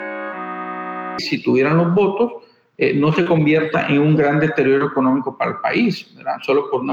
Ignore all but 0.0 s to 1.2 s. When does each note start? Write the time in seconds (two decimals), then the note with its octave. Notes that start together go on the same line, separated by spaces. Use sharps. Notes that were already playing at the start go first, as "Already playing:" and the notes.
Already playing: G#3 D#4 F#4 C#5
0.31 F#3 B3 D#4 F#4